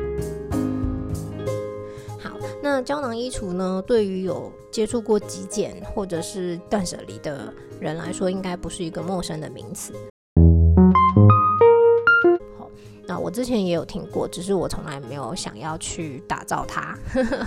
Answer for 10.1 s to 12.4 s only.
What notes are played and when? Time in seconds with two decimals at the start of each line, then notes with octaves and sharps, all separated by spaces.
10.37 E2
10.77 F#3
10.95 C6
11.17 G#2
11.30 D#6
11.61 A#4
12.07 F6
12.24 F4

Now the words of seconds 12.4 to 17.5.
好，那我之前也有听过，只是我从来没有想要去打造它。